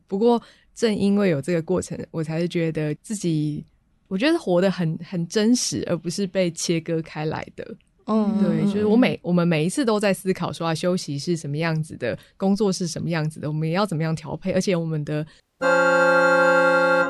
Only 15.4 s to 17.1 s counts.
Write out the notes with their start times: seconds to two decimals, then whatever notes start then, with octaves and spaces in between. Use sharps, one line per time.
15.62 F3 C#4 C5 F6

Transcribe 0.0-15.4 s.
不过正因为有这个过程，我才是觉得自己，我觉得活得很很真实，而不是被切割开来的。嗯，对，就是我每我们每一次都在思考说啊，休息是什么样子的，工作是什么样子的，我们也要怎么样调配，而且我们的